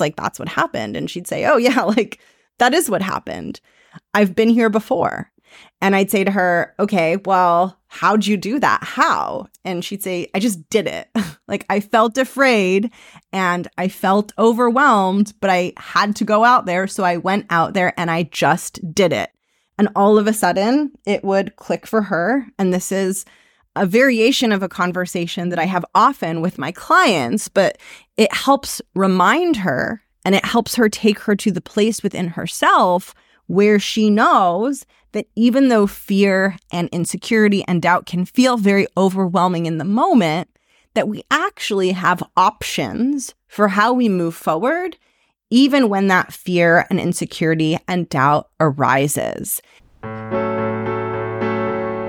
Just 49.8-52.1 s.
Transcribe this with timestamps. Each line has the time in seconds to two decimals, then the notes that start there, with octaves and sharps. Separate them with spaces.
50.03 A2
50.31 F#3 A3 C#4 A4
50.58 A2
50.86 F#3 A3 C#4 A4
51.13 A2
51.41 F#3 A3 C#4 A4
51.68 A2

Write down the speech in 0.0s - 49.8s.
like that's what happened. And she'd say, Oh yeah, like that is what happened. I've been here before. And I'd say to her, okay, well, how'd you do that? How? And she'd say, I just did it. like I felt afraid and I felt overwhelmed, but I had to go out there. So I went out there and I just did it. And all of a sudden it would click for her. And this is a variation of a conversation that I have often with my clients, but it helps remind her and it helps her take her to the place within herself where she knows that even though fear and insecurity and doubt can feel very overwhelming in the moment, that we actually have options for how we move forward, even when that fear and insecurity and doubt arises.